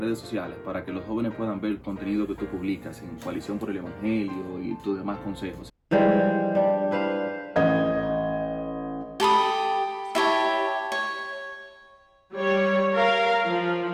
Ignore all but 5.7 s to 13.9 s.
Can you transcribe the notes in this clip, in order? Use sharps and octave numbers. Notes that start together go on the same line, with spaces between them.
E3 F3 G3 G#3
G3 D4
E4 B4 C5 F5
A1 D#5 G#6
G4 A4 B5 D#6
E4 G4 C#5 A5
C#5
G3 C#5
A#4 F5
F3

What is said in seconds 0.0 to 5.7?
redes sociales para que los jóvenes puedan ver el contenido que tú publicas en Coalición por el Evangelio y tus demás consejos